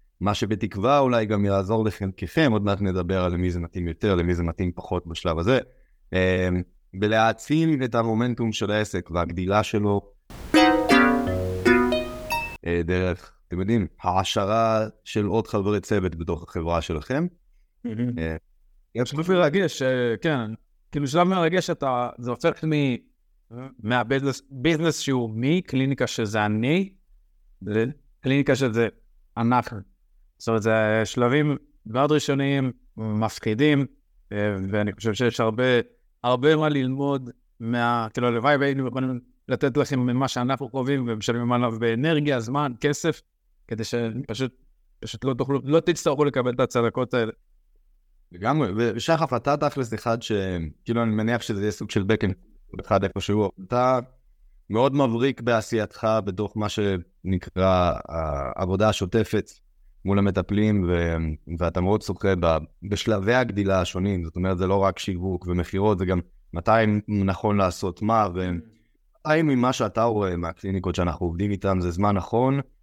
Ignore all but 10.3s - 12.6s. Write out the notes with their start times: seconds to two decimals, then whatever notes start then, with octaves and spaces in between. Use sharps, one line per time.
10.54 D#4 E4 B4 C5 F#5 A#5
10.89 B3 C#4 D4 G4 A4 F5
11.27 F#2
11.66 B3 F4 F#4
11.92 D#5
12.30 A#5 E7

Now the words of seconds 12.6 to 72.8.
דרך אתם יודעים, העשרה של עוד חברי צוות בתוך החברה שלכם. פשוט מרגש, כן, כאילו שלב מרגש אתה, זה הופך מהביזנס שהוא מי, קליניקה שזה אני, לקליניקה שזה אנחנו. זאת אומרת, זה שלבים מאוד ראשוניים, מפחידים, ואני חושב שיש הרבה, הרבה מה ללמוד מה, כאילו הלוואי והיינו יכולים לתת לכם ממה שאנחנו חווים ומשלמים עליו באנרגיה, זמן, כסף, כדי שפשוט פשוט לא תוכלו, לא תצטרכו לקבל את הצדקות האלה. לגמרי, ושחף, אתה תכלס אחד ש... כאילו, אני מניח שזה יהיה סוג של בקן אחד איפשהו. אתה מאוד מבריק בעשייתך בתוך מה שנקרא העבודה השוטפת מול המטפלים, ו... ואתה מאוד שוחה ב... בשלבי הגדילה השונים. זאת אומרת, זה לא רק שיווק ומכירות, זה גם מתי נכון לעשות מה, ומתי ממה שאתה רואה מהקליניקות שאנחנו עובדים איתן זה זמן נכון.